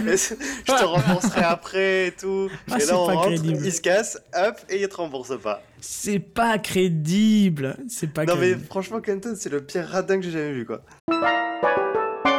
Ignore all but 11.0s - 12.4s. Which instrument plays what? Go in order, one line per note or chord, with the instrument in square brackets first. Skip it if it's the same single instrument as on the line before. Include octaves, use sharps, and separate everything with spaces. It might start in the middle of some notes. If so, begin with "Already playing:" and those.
[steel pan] E4 E6
D5 F5 A#5
B4 C#5 D5 G#5
G4
A4
C#4 D5 F#5 C6 D6